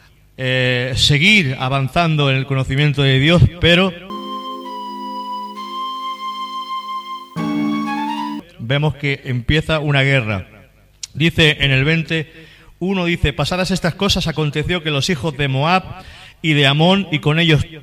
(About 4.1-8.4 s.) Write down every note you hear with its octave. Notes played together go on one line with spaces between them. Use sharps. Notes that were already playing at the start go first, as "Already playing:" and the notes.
Already playing: G#3 C4 F4 G#4 C5 C6
B5
C6
E3 A3 D4 C#6
G#5
A5
A#5
B5